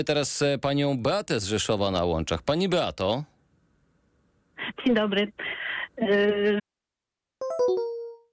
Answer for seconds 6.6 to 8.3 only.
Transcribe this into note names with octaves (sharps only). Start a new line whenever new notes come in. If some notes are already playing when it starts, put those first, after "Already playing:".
C5
E5
B4
F#4
A#4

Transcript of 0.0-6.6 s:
teraz e, panią Beatę z Rzeszowa na łączach. Pani Beato. Dzień dobry. Yy,